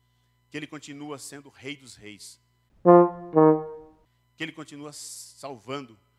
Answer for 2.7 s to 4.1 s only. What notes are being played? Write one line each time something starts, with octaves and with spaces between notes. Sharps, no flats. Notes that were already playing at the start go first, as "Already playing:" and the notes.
F3
D#3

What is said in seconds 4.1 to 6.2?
Que Ele continua salvando,